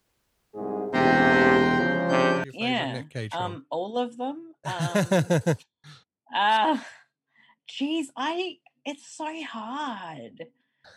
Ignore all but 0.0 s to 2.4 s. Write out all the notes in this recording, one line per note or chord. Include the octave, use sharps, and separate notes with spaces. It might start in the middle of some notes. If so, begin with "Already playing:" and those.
C2 G#2 G#4
E1 A1 C3 G4 G5 A#5 C6
C#3 F3
C3 D4 G6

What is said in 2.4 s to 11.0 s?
your favorite Yeah. nick cage film Um, all of them. Um, uh, geez, I. It's so hard.